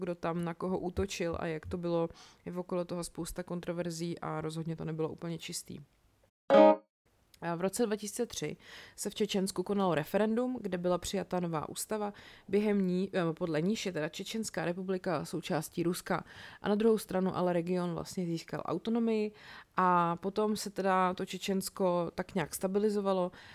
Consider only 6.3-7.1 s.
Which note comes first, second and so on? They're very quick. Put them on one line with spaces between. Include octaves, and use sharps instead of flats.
C#4 G#3 D#4